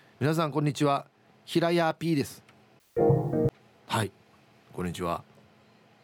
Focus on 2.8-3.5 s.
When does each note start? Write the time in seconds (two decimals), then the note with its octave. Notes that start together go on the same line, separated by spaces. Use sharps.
2.96 D#3 G#3 C4 F4 A#4
3.33 F3 A#3 D#4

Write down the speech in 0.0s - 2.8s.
皆さんこんにちは。平屋 P です。